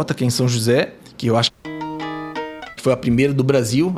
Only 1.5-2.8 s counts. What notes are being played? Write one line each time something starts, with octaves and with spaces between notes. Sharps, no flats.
D#3 E4
A#4
E4 G#4 D5
D#4 A#4
E5 F#5